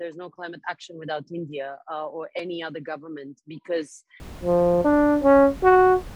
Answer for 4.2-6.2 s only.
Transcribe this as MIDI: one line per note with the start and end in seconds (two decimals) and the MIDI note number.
4.43 4.80 53
4.84 5.18 62
5.23 5.48 61
5.63 5.94 66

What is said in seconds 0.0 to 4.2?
There's no climate action without India uh, or any other government because